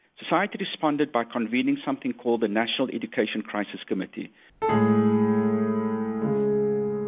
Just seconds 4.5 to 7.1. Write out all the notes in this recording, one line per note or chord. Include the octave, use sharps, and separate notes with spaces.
A4
A2 G#3 G#4
C#3 G#3